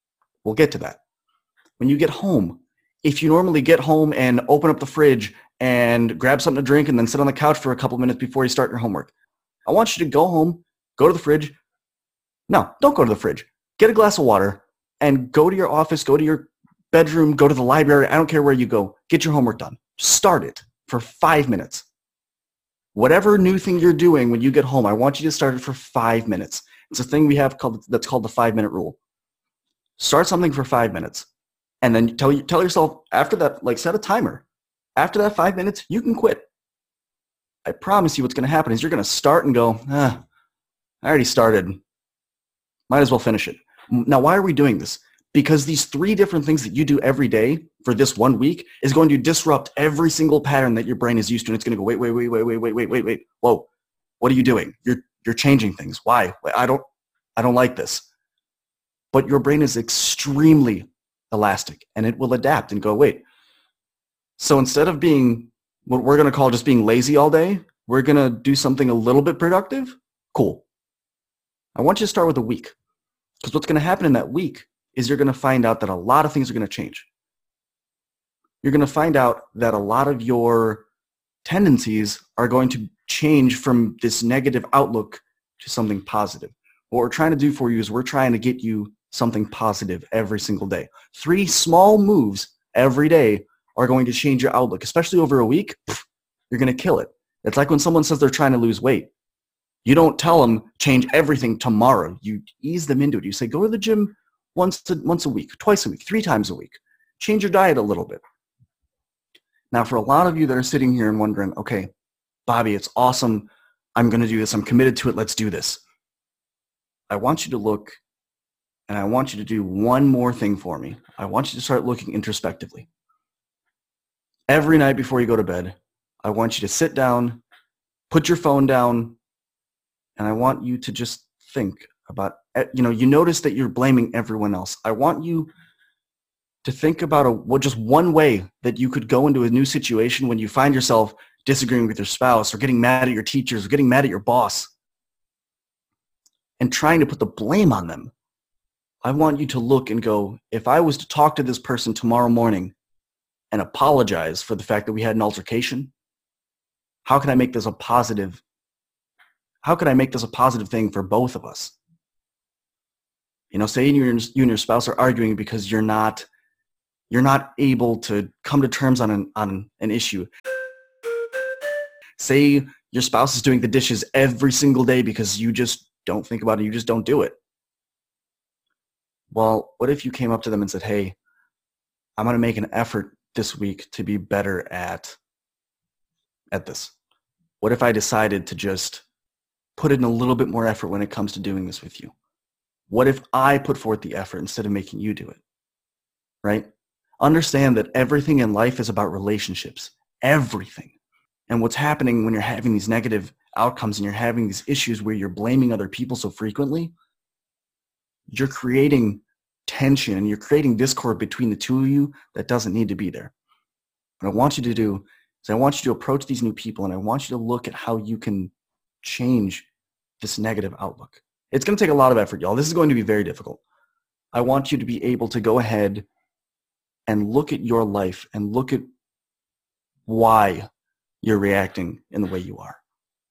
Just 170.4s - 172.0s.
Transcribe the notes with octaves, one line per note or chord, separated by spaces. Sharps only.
C5
A#4
C5
D5